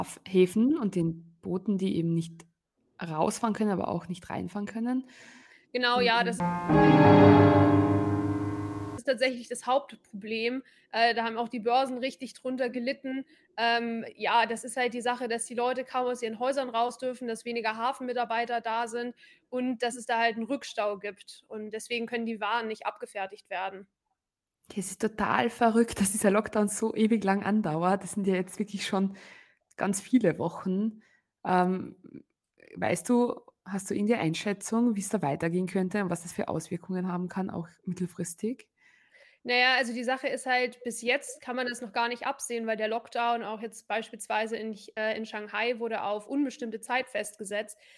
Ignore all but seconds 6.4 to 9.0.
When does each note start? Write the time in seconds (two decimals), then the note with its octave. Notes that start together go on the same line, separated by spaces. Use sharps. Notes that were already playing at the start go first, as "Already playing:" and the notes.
Already playing: F3
6.69 D3 D#3 G3 D4 G#4
6.87 C3
7.05 G#2
7.22 G2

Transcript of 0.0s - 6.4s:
Häfen und den Booten, die eben nicht rausfahren können, aber auch nicht reinfahren können? Genau, ja, das mhm.